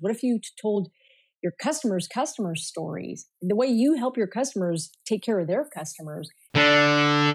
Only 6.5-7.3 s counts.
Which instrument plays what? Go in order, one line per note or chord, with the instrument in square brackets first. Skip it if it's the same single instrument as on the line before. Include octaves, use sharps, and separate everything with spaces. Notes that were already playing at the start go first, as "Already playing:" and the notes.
[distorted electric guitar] D3